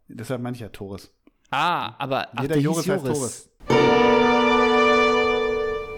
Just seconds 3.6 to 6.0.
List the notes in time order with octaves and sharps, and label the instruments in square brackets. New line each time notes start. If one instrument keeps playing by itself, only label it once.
[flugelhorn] B3 [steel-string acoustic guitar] A4 A#4 [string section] D5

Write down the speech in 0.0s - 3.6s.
Deshalb meine ich ja Torres. Ah, aber ach, Jeder der Joris hieß heißt Torres.